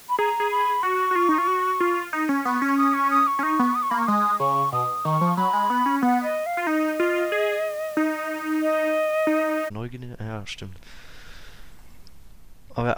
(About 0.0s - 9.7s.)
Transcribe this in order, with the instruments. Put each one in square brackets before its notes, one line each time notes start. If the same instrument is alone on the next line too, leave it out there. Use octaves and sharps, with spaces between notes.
[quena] B5
[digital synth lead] G#4 [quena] A#5
[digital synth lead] G#4
[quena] B5
[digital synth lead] F#4 [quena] C#6
[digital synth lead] F#4
F4
D#4
F4
F#4
F4
D#4
C#4
[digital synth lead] B3 [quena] C#6
[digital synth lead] C#4 [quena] C#6
[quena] D#6
C#6
D#6
C#6
[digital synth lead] C#4
[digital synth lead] D#4 [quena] C#6
[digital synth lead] B3
[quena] D#6
C#6
[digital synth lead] A#3 [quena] B5
[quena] C#6
[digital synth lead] G#3 [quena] D#6
[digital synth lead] C#3 [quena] C#6
[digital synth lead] B2 [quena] D#6
[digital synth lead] D#3 [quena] C#6
[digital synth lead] F3
[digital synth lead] F#3 [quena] B5
[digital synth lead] G#3
B3
C#4
[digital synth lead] B3 [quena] F#5
[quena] D#5
F5
[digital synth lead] F4
[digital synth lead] D#4 [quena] D#5
[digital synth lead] F4
G#4
D#4
[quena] D#5
[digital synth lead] D#4